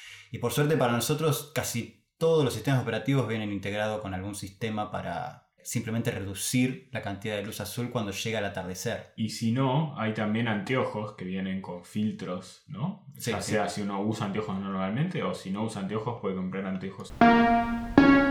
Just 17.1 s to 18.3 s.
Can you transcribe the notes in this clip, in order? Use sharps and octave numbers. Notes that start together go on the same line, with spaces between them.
A#3
C#4